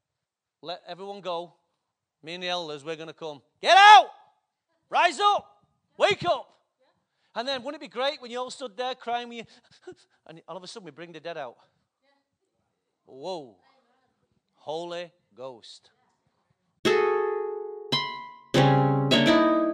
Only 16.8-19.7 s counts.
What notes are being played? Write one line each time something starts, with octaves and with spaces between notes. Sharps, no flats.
F#4 G#4 A4
B5 C6
C#3 G3 C4 C#4
A#3 D4 C#5 E5
D#4 E4 D5